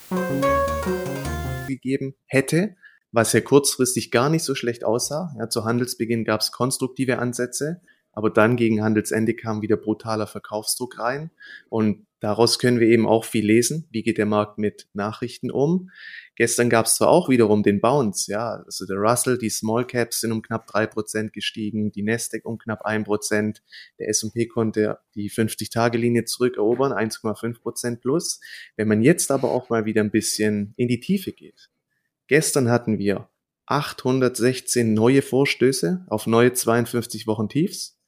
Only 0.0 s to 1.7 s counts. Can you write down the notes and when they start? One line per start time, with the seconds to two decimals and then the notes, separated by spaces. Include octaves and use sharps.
0.11 F#3
0.17 C5
0.29 C#3
0.42 C#5
0.48 D#2
0.67 D#2 C#5
0.83 A#4
0.86 F#3 C5
1.06 C#3 C5
1.16 D#4
1.25 D#2 F4
1.44 C3